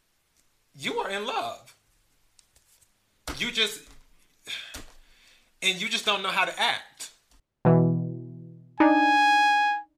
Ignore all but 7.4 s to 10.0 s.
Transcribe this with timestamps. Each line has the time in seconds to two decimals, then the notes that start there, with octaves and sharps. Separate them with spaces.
7.65 B2 E3
8.80 D4 D#4 G#5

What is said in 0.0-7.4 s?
You are in love. You just, and you just don't know how to act.